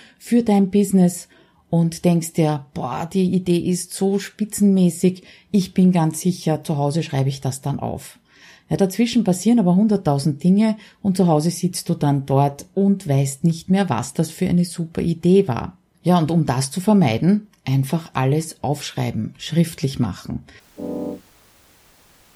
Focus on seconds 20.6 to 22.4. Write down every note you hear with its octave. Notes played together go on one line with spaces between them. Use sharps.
F#2 D#3 G#3 B3 D4